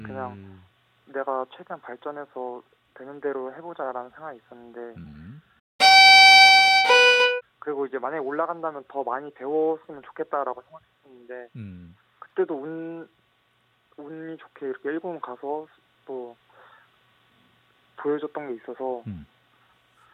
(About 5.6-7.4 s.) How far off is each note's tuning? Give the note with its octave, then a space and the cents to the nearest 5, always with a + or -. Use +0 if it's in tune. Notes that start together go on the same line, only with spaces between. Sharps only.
G5 -30
B4 +0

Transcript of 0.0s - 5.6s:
그냥 음. 내가 최대한 발전해서 되는 대로 해보자라는 생각이 있었는데 음.